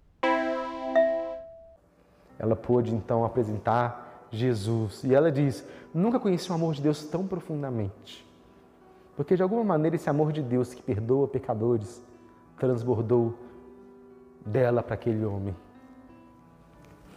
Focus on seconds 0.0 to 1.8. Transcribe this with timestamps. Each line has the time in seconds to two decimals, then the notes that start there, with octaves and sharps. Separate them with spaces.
0.23 C4 E4
0.96 E5